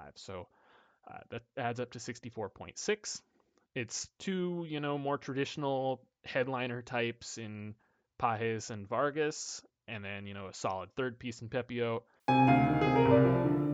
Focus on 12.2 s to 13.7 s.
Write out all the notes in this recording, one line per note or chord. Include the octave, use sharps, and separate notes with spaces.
C3 G#5
D2 F5
D#3
C3 G#4
A#4
C2
D5
F3
D3